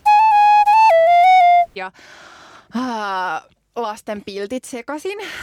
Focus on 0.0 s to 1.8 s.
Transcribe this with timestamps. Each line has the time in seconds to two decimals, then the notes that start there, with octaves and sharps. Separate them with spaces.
0.06 G#5
0.19 A5
0.32 G#5
0.66 G#5
0.73 A5
0.90 E5
1.07 F5
1.24 F#5
1.41 F5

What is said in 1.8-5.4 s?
ja ää, lasten piltit sekaisin,